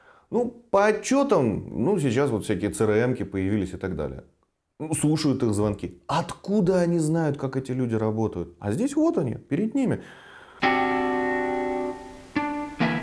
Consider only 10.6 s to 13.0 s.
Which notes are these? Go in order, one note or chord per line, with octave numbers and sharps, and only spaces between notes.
C4 D4 F#4 G4 F#5
D4
D3 E3 A#3 E4 B4 E5